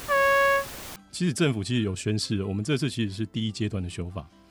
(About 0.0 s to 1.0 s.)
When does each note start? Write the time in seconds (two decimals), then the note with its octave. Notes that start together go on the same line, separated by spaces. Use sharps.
0.11 C#5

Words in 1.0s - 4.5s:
其实政府其实有宣示的，我们这次其实是第一阶段的修法。